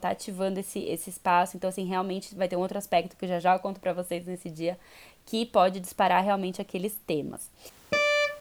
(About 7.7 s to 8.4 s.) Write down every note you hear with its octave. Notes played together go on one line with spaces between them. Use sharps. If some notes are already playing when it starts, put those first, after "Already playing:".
D5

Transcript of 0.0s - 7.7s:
tá ativando esse, esse espaço. Então, assim, realmente vai ter um outro aspecto que eu já já conto para vocês nesse dia, que pode disparar realmente aqueles temas.